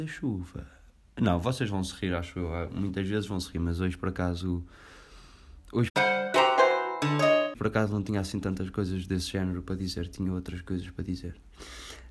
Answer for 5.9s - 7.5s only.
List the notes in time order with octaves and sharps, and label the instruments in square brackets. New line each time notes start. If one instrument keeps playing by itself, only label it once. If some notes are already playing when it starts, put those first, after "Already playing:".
[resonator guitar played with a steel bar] G3 C5 F#5
[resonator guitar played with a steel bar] F#4 G#5 A#5 [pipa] G4 C5 E5
[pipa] E3 F#3 C5
[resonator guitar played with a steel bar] D3
C#5 D#5